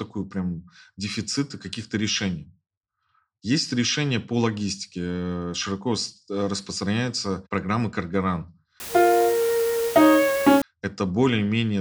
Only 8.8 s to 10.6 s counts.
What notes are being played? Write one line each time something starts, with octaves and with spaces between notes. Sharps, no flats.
F4 A#4
D#4 C#5
C#4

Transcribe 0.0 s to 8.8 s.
такую прям дефицит каких-то решений. Есть решения по логистике. Широко распространяется программа Каргаран.